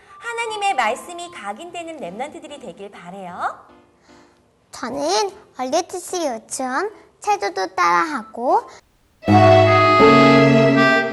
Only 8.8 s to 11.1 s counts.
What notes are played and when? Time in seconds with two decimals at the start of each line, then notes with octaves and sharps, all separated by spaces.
9.28 G#2 F#4 E5
9.66 G#4
10.00 C#3 A#3 C#4 A4 E5
10.76 G4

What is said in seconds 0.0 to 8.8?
하나님의 말씀이 각인되는 랩런트들이 되길 바래요. 저는 얼리티스 유치원 체조도 따라하고